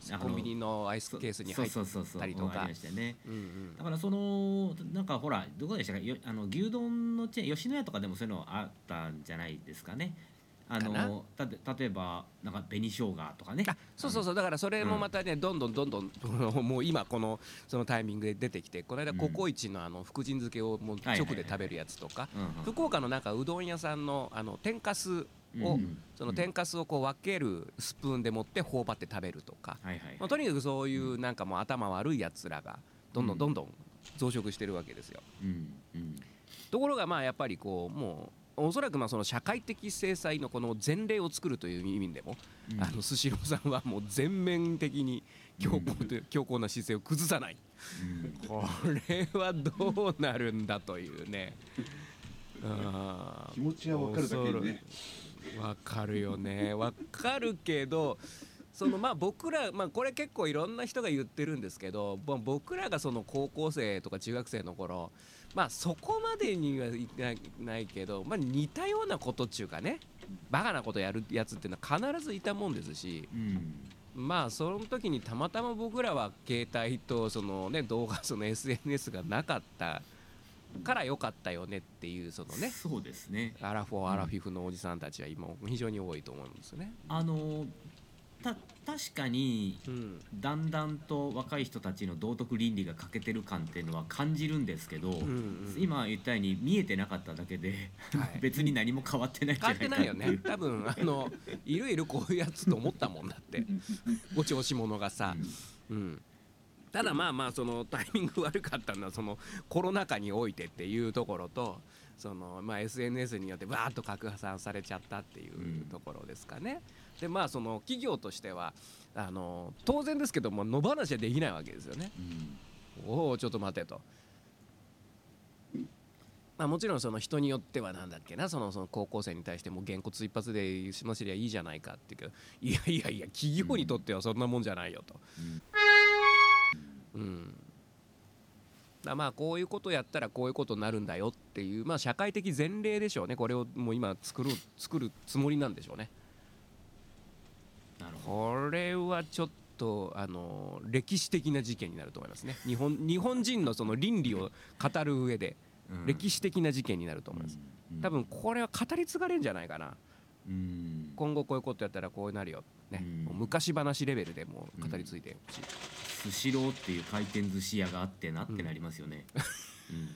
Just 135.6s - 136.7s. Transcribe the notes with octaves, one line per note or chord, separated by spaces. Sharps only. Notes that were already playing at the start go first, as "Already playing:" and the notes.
G#4
C#6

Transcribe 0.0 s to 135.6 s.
コンビニのアイスケースに入ったりとか。ありましたね。うんうん。だからそのなんかほらどこでしたか？よあの牛丼のチェーン吉野家とかでもそういうのあったんじゃないですかねあのたて例えばなんか紅生姜とかね。あそうそうそう。だからそれもまたね、どんどんどんどんもう今このそのタイミングで出てきてこの間うん。ココイチのあの福神漬けをもう直で食べるやつとかうんうん。福岡のなんかうどん屋さんのあの天かすを、うんその天かすをこう分けるスプーンで持って頬張って食べるとか、とにかくそういうなんかもう頭悪いやつらがどんどん。どんどん増殖してるわけですよ。うんうん。ところがまあやっぱりこうもうおそらくまあその社会的制裁のこの前例を作るという意味でも、うん。あのスシローさんはもう全面的に強硬で強硬な姿勢を崩さない。うん。これはどうなるんだというね。あ ー気持ちはわかるだけにね。わかるよね。わかるけどそのまあ僕ら、まあ、これ結構いろんな人が言ってるんですけどぼ僕らがその高校生とか中学生の頃まあそこまでにはいないないけど、まあ、似たようなことっちゅうかね バカなことやるやつっていうのは必ずいたもんですしうんまあその時にたまたま僕らは携帯とその、ね、動画その SNS がなかった から良かったよねっていうそのねそうですねアラフォーアラフィフのおじさんたちは今非常に多いと思うんですよね。あのた確かにうん。だんだんと若い人たちの道徳倫理が欠けてる感っていうのは感じるんですけど、うんうん今言ったように見えてなかっただけで、はい。別に何も変わってないんじゃ変わってないかっていう。ないよね。多分あのいるいるこういうやつと思ったもんだって。お調子者がさ、うん、ただまあまあそのタイミング悪かったのはそのコロナ禍においてっていうところと そのまあ SNS によってバーッと拡散されちゃったっていうところですかね。でまあその企業としてはあの当然ですけども野放しはできないわけですよね。うんおおちょっと待てと。まあ、もちろんその人によってはなんだっけなそのその高校生に対してもうげんこつ一発で済ませりゃいいじゃないかっていうけどいやいやいや企業にとってはそんなもんじゃないよと。